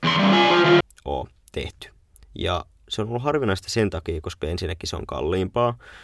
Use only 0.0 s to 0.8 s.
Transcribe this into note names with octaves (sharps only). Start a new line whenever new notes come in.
E2 C6
G3 C#4
F4 G#5
F4 C5
D#3 F4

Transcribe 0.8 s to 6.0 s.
ole tehty. Ja se on ollut harvinaista sen takia, koska ensinnäkin se on kalliimpaa.